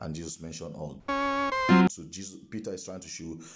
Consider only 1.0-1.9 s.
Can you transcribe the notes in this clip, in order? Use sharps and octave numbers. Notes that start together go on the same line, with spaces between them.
C#4
C5
F#3 C4 F4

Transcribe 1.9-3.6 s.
So Jesus, Peter is trying to show